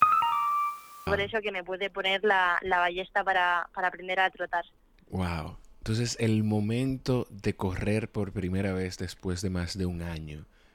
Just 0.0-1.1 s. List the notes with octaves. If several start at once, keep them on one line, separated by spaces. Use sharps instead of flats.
D#6
E6
A#5
D6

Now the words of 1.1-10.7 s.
por eso que me pude poner la, la ballesta para, para aprender a trotar. Wow. Entonces, el momento de correr por primera vez después de más de un año,